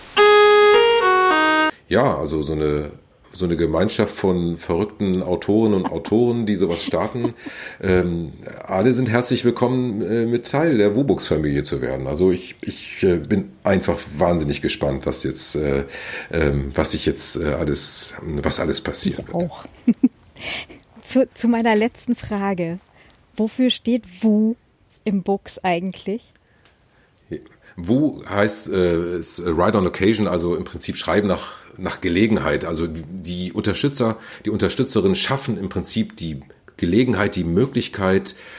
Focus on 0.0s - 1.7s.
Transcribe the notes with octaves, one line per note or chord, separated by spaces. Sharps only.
G#4
A#4
F#4
D#4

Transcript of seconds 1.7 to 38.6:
ja, also so eine so eine Gemeinschaft von verrückten Autoren und Autoren, die sowas starten. Ähm, alle sind herzlich willkommen, äh, mit Teil der Wubux-Familie zu werden. Also ich, ich äh, bin einfach wahnsinnig gespannt, was jetzt, äh, ähm, was sich jetzt äh, alles, was alles passieren ich wird. Auch. zu, zu meiner letzten Frage. Wofür steht Wu im Books eigentlich? Wu heißt äh, ist Ride on Occasion, also im Prinzip Schreiben nach, nach Gelegenheit. Also die Unterstützer, die Unterstützerinnen schaffen im Prinzip die Gelegenheit, die Möglichkeit,